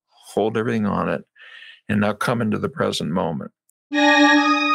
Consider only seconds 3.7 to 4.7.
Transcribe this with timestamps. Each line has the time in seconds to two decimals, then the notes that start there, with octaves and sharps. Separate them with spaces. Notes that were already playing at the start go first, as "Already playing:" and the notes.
3.91 D4 G#5 A#6
4.34 D#6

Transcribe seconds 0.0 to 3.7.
Hold everything on it. And now come into the present moment.